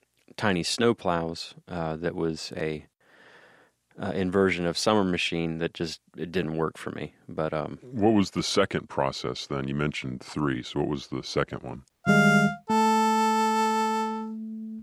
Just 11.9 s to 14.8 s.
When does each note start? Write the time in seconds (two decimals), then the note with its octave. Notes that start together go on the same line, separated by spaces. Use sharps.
12.07 D#3 G3 G#3 F5
12.70 A3 A4